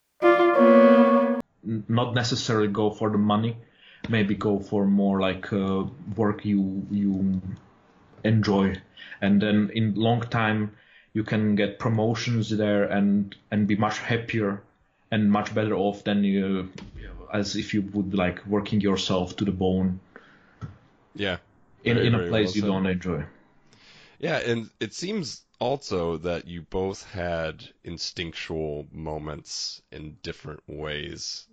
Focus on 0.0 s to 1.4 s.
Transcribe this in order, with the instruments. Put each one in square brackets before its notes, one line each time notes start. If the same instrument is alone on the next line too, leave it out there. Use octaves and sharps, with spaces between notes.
[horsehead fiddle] F4 [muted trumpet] D5
[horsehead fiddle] A#3 B3 [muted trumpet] C#5